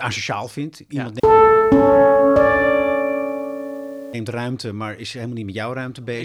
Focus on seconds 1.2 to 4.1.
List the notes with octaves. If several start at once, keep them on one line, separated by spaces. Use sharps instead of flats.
A4
C#4
D5